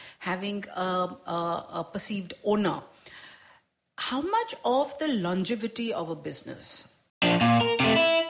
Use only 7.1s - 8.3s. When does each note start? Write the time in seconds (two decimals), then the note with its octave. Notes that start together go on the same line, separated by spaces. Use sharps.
7.23 F3 D4
7.41 A#2
7.61 A#4
7.80 C3 A3
7.96 E4